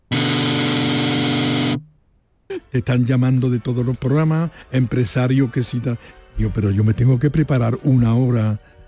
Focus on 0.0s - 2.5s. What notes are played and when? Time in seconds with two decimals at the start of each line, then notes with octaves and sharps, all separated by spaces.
0.12 B2 D3